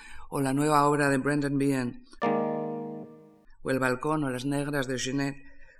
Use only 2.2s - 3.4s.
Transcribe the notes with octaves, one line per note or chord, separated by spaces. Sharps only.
D#3 G#3 A#3 D5